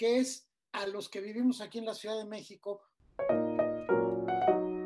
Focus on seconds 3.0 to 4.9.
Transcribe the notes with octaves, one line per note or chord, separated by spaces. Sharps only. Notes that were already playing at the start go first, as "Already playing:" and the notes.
C#5
A#2 A#3 D#4 D#5
D#5
A#2 F#3 C#4 A#4
F#5
F#5
F#3 D#4 D#5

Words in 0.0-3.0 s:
que es a los que vivimos aquí en la Ciudad de México,